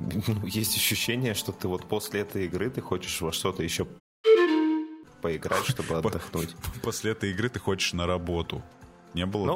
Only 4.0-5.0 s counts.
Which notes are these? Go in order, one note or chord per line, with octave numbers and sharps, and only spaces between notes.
A4
F4
D#4